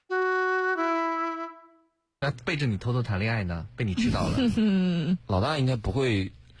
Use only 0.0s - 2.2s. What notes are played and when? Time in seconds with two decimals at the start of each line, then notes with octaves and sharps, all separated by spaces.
0.10 F#4
0.76 E4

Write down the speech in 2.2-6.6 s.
那背着你偷偷谈恋爱呢？被你知道了。嗯，老大应该不会